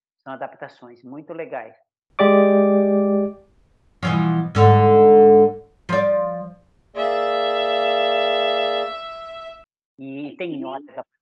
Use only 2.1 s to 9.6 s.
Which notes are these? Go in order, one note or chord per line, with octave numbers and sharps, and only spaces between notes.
G#3 G4 D5 D6
B2 E3 F3
G#2 D3
F3 D5
A#3 G#4 D5 E5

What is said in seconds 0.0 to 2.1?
São adaptações muito legais.